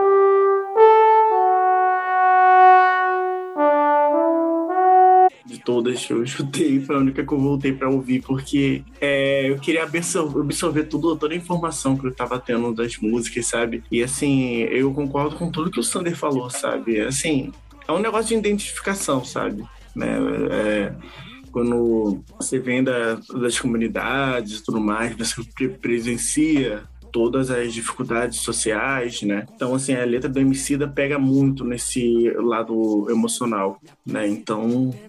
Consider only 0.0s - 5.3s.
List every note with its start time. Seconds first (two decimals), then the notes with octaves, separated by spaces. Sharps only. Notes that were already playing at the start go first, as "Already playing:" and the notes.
Already playing: G4
0.76 A4
1.32 F#4
3.57 D4
4.14 E4
4.69 F#4